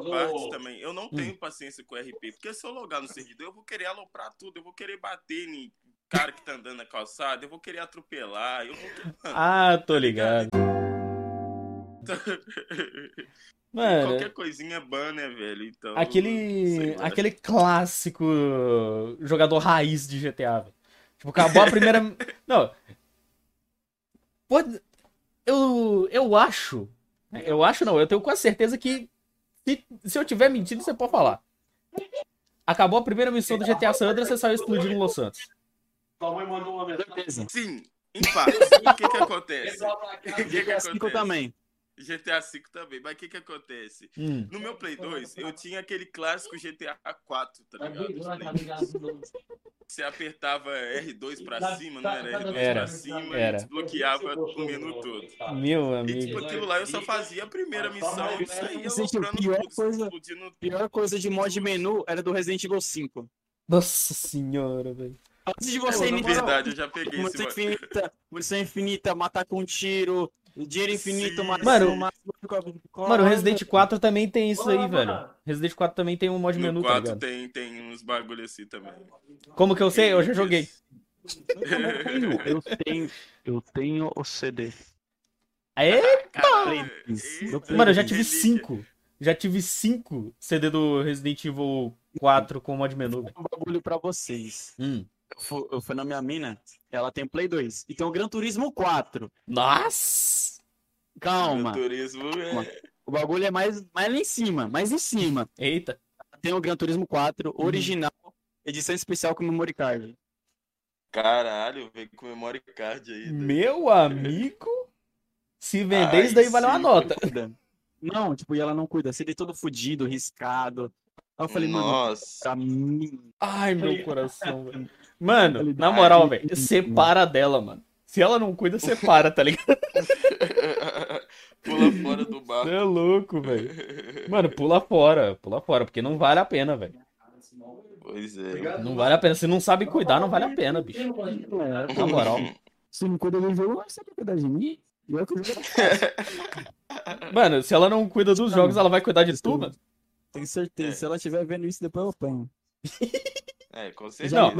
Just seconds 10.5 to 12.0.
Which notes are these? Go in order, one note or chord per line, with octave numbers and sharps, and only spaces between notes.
G2 A#3 B3 F4 G4 F5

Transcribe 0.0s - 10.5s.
Hum. parte também. Eu não tenho paciência com RP, porque se eu logar no servidor, eu vou querer aloprar tudo, eu vou querer bater em cara que tá andando na calçada, eu vou querer atropelar, eu vou. Ah, tô ligado.